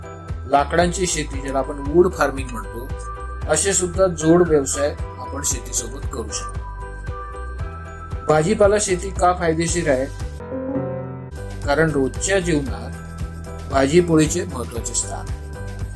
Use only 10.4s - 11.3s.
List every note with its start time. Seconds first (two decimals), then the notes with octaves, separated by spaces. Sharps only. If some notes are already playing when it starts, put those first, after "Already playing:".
Already playing: F1
10.52 C4
10.68 C#4
10.74 C3 F#3 C4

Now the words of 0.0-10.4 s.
लाकडांची शेती ज्याला आपण वूड फार्मिंग म्हणतो असे सुद्धा जोड व्यवसाय आपण शेतीसोबत करू शकतो. भाजीपाला शेती का फायदेशीर आहे?